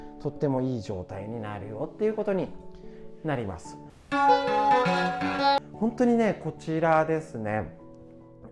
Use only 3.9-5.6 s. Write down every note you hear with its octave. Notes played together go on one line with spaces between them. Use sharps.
C#4
B4
G#3
B3
F3
F#2
C#4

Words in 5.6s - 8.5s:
本当にねこちらですね